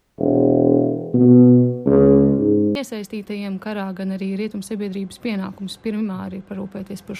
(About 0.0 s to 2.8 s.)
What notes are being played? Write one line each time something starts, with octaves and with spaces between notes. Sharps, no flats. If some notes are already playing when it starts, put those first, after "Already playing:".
E1
B2
C#2
G#2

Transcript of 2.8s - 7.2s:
iesaistītajiem karā, gan arī rietumu sabiedrības pienākums primāri parūpēties par